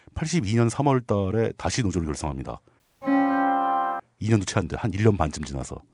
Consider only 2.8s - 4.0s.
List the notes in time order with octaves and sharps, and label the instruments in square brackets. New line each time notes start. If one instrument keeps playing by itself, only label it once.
[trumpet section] G3 C4 F4 C5 G5 [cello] C#4